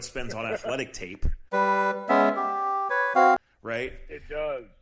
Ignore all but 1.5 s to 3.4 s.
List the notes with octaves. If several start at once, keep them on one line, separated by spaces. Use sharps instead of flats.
G3 B4
G#3 B3 C#4 E5
G4
B4 C#5
C4 F#4 F5